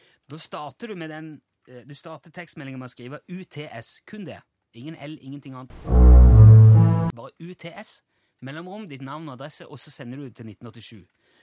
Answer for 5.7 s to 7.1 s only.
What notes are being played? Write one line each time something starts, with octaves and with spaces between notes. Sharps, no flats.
B1
A2
E3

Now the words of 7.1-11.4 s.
Bare UTS. Mellomrom, ditt navn og adresse, og så sender du det til 1987.